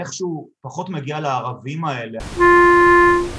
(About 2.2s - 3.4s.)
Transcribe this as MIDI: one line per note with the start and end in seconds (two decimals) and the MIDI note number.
2.37 3.28 65